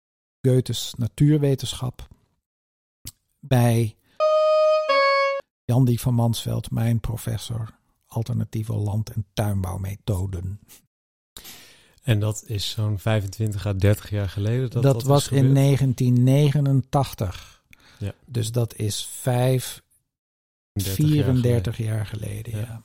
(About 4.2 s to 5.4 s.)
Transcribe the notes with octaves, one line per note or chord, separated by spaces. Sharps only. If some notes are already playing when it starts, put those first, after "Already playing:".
Already playing: D#5
C#5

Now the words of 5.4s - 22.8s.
Jan van Mansveld, mijn professor alternatieve land- en tuinbouwmethoden. En dat is zo'n 25 à 30 jaar geleden? Dat, dat, was in 1989. Ja. Dus dat is 5, 34 jaar geleden. jaar geleden ja.